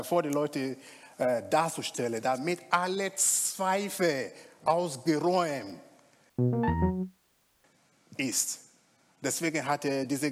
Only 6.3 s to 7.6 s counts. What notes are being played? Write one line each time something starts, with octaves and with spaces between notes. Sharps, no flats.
B2
A#3
A5
E2 A#5
F#3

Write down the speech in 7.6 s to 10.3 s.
ist. Deswegen hat er diese